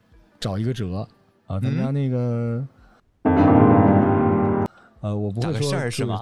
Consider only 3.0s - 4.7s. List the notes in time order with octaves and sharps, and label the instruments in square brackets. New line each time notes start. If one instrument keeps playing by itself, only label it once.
[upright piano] F2 [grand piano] D#3
[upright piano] G2 [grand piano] D#3
[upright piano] A#2
[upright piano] G#2 [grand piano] D#3
[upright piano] G2 [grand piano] G3
[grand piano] G3
G3
D#2
G3